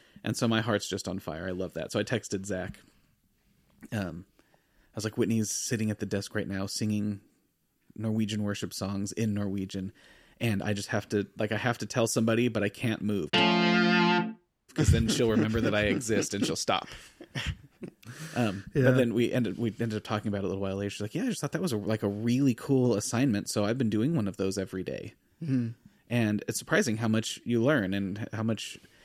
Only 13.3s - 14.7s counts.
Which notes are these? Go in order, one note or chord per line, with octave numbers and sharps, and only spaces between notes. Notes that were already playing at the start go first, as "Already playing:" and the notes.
F3 A3 C#4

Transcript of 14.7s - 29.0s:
because then she'll remember that I exist and she'll stop. Um, Yeah. But then we ended we ended up talking about it a little while later. She's like, "Yeah, I just thought that was a, like a really cool assignment. So I've been doing one of those every day. and it's surprising how much you learn and how much